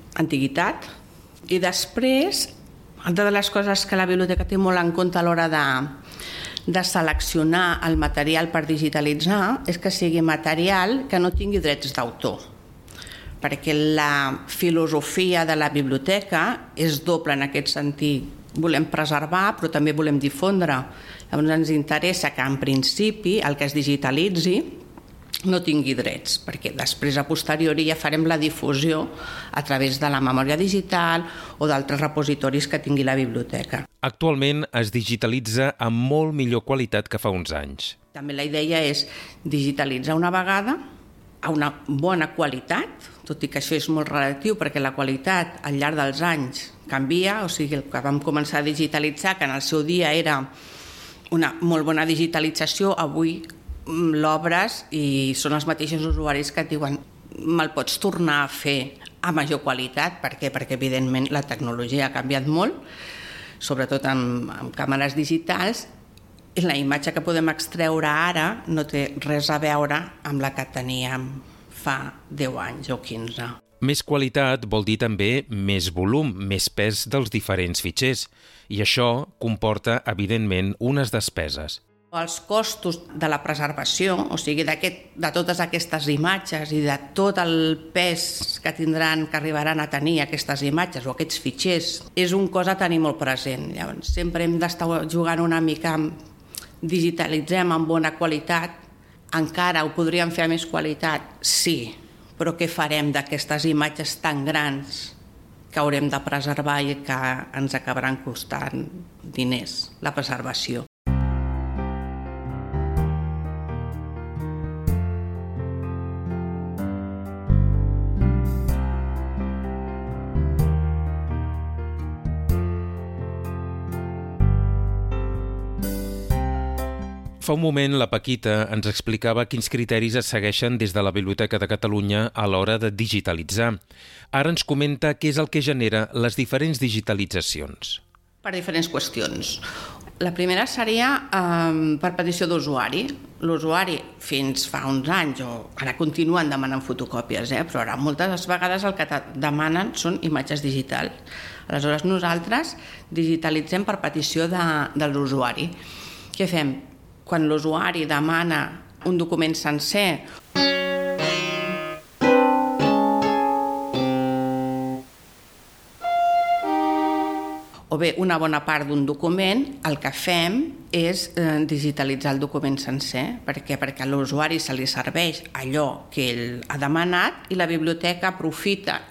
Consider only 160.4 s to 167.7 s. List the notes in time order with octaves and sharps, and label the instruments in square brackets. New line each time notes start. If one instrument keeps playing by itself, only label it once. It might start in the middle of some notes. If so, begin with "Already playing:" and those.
[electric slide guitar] F#3 [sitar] C#4
[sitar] D#3 F4
[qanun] C4 D4 B4
G#3 C#4 A5
G#4 A4 C#5
C3 D6
[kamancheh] F5
D#4 G4